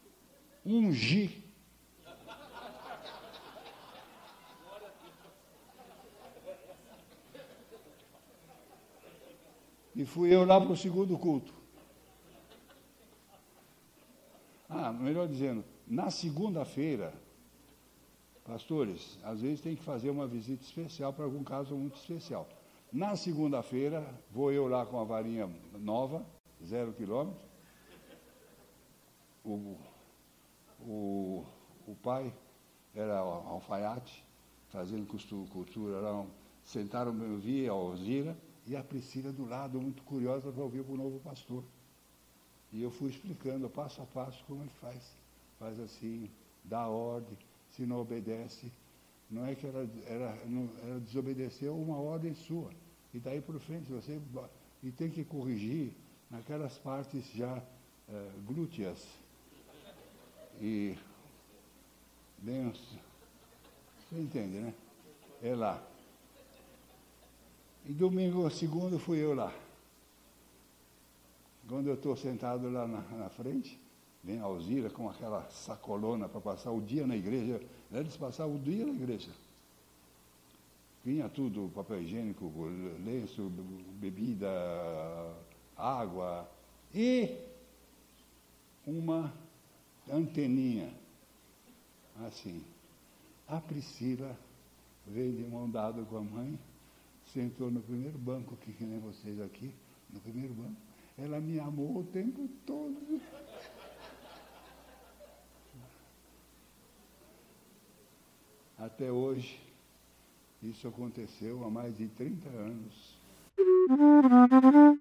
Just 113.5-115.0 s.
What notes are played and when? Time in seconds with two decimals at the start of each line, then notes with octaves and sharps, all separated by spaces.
113.58 G4
113.65 F#4
113.88 C4
113.98 D4
114.22 C4
114.29 B3
114.51 C4
114.62 C4
114.73 D4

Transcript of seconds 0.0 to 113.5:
ungi. E fui eu lá para o segundo culto. Ah, melhor dizendo, na segunda-feira, pastores, às vezes tem que fazer uma visita especial para algum caso muito especial. Na segunda-feira, vou eu lá com a varinha nova, zero quilômetro. O, o, o pai era alfaiate, fazendo costura lá. Sentaram, eu vi a Alzira e a Priscila do lado, muito curiosa para ouvir o novo pastor. E eu fui explicando passo a passo como ele faz. Faz assim, dá ordem, se não obedece. Não é que ela, ela, ela desobedeceu uma ordem sua. E daí para frente você e tem que corrigir naquelas partes já é, glúteas. E bem, você entende, né? É lá. E domingo, segundo, fui eu lá. Quando eu estou sentado lá na, na, frente, vem a Alzira com aquela sacolona para passar o dia na igreja. Eles passavam o dia na igreja. Vinha tudo, papel higiênico, lenço, bebida, água e uma anteninha. Assim. A Priscila veio de mão dada com a mãe, sentou no primeiro banco, que, que nem vocês aqui, no primeiro banco, ela me amou o tempo todo. Até hoje, isso aconteceu há mais de 30 anos.